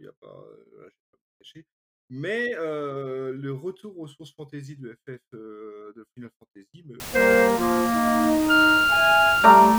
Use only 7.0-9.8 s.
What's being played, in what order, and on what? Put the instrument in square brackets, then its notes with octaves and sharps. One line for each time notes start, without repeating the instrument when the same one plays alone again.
[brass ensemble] G3 A#3 [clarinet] C5
[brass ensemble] F3 [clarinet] A#3
[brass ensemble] D#4
[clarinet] F6
[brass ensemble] E5 G#5
[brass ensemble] G3 [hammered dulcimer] A3 A#5 D6